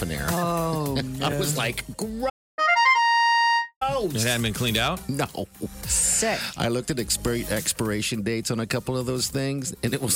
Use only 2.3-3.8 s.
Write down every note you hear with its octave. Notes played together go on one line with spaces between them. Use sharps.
D#5
F5
A#5
C6
A#5